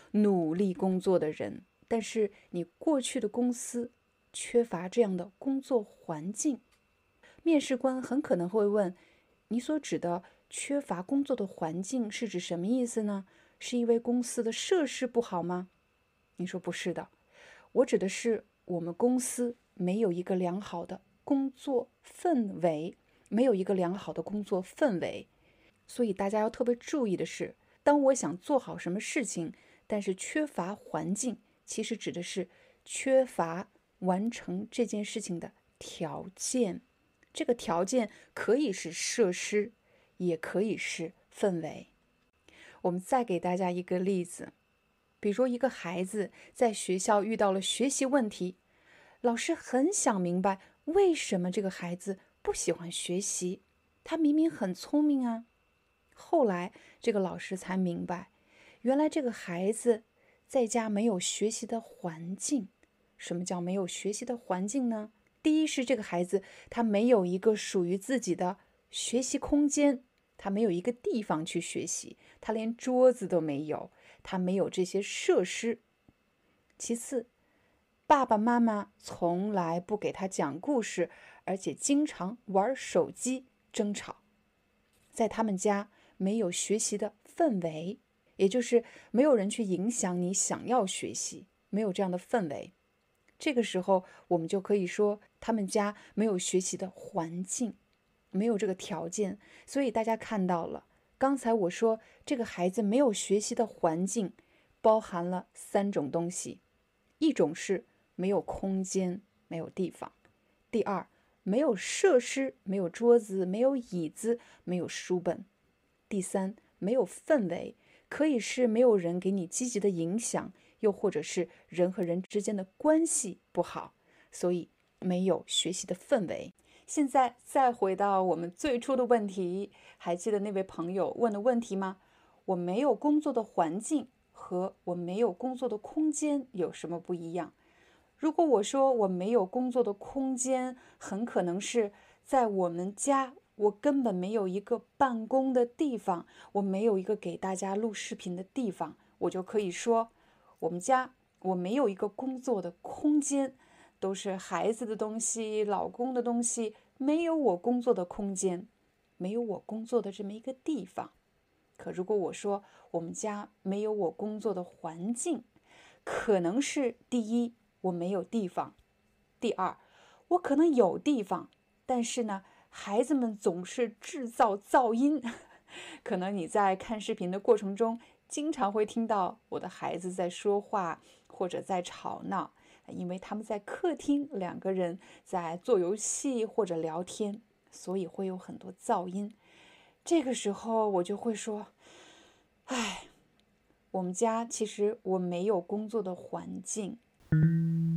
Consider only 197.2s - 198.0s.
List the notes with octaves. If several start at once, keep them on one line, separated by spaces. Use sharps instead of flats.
D#3
E3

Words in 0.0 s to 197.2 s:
努力工作的人，但是你过去的公司缺乏这样的工作环境。面试官很可能会问，你所指的缺乏工作的环境是指什么意思呢？是因为公司的设施不好吗？你说不是的，我指的是我们公司。没有一个良好的工作氛围，没有一个良好的工作氛围，所以大家要特别注意的是，当我想做好什么事情，但是缺乏环境，其实指的是缺乏完成这件事情的条件。这个条件可以是设施，也可以是氛围。我们再给大家一个例子，比如说一个孩子在学校遇到了学习问题。老师很想明白为什么这个孩子不喜欢学习，他明明很聪明啊。后来这个老师才明白，原来这个孩子在家没有学习的环境。什么叫没有学习的环境呢？第一是这个孩子他没有一个属于自己的学习空间，他没有一个地方去学习，他连桌子都没有，他没有这些设施。其次。爸爸妈妈从来不给他讲故事，而且经常玩手机争吵。在他们家没有学习的氛围，也就是没有人去影响你想要学习，没有这样的氛围。这个时候，我们就可以说他们家没有学习的环境，没有这个条件。所以大家看到了，刚才我说这个孩子没有学习的环境，包含了三种东西，一种是。没有空间，没有地方。第二，没有设施，没有桌子，没有椅子，没有书本。第三，没有氛围，可以是没有人给你积极的影响，又或者是人和人之间的关系不好，所以没有学习的氛围。现在再回到我们最初的问题，还记得那位朋友问的问题吗？我没有工作的环境和我没有工作的空间有什么不一样？如果我说我没有工作的空间，很可能是在我们家，我根本没有一个办公的地方，我没有一个给大家录视频的地方，我就可以说，我们家我没有一个工作的空间，都是孩子的东西、老公的东西，没有我工作的空间，没有我工作的这么一个地方。可如果我说我们家没有我工作的环境，可能是第一。我没有地方。第二，我可能有地方，但是呢，孩子们总是制造噪音。可能你在看视频的过程中，经常会听到我的孩子在说话或者在吵闹，因为他们在客厅，两个人在做游戏或者聊天，所以会有很多噪音。这个时候，我就会说：“哎，我们家其实我没有工作的环境。”